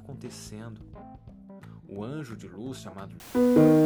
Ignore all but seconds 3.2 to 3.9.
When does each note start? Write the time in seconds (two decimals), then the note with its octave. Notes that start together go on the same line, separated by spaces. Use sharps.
3.35 B3
3.56 D#3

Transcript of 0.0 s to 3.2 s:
acontecendo. O anjo de luz chamado